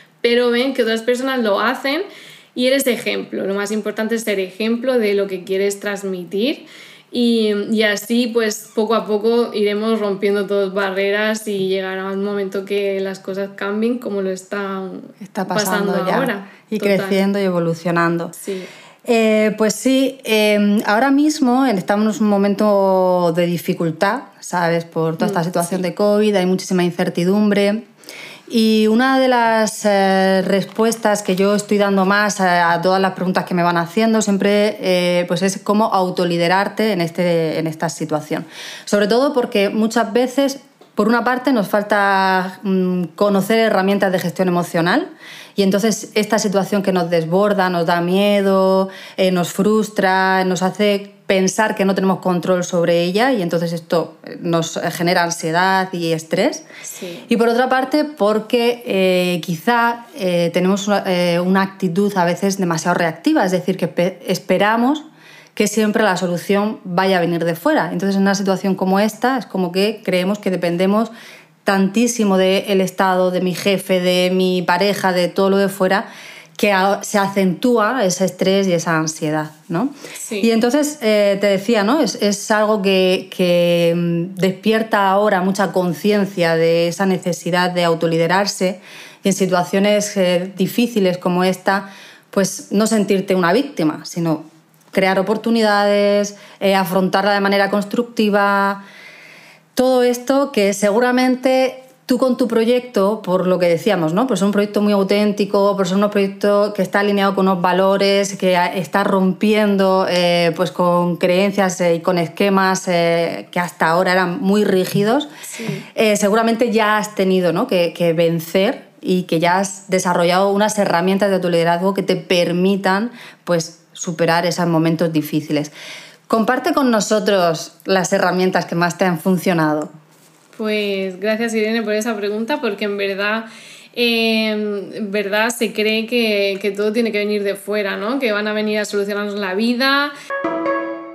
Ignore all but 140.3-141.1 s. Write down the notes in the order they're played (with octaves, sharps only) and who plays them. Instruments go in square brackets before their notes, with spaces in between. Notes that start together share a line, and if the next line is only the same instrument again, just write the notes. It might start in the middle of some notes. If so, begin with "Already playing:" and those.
Already playing: [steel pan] C#5
E4
C#5